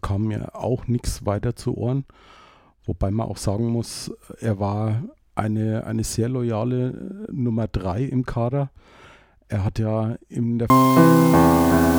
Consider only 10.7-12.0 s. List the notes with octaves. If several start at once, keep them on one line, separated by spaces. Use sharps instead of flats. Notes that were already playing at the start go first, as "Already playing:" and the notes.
Already playing: C3 C6
E3
E2
E2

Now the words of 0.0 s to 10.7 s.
kam mir auch nichts weiter zu Ohren. Wobei man auch sagen muss, er war eine, eine sehr loyale Nummer 3 im Kader. Er hat ja in der